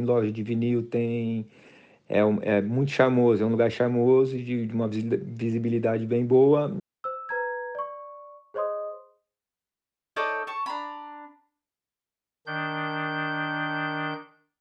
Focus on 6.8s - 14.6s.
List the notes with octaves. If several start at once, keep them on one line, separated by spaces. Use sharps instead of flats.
C5 E6
B4 A#5 G#6
D5 C#6
G#4 C5 C#5 D#5 C6 D#6
D#4 A4 C#5 D5
A5 C#6
D4 A#5 B5
D#3 D4 G6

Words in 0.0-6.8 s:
loja de vinil, tem é, é muito charmoso, é um lugar charmoso, de, de uma visibilidade bem boa